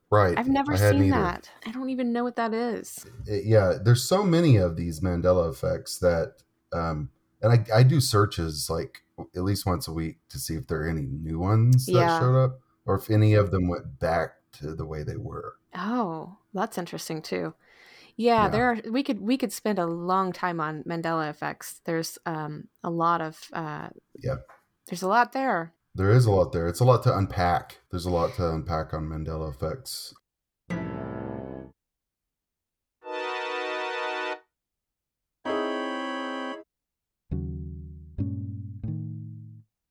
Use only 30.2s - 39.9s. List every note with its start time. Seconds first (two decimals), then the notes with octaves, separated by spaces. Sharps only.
30.70 C2 F#2 A2 E3 F3 B6
33.04 D#4 F#4 A#4 B4 D#5 A5
35.45 C4 D#4 E4 G#4 C#5 G5 B5
37.31 D#2 C#3 F#3
38.18 G2 A#2 G#3 C#4
38.83 A2 D#3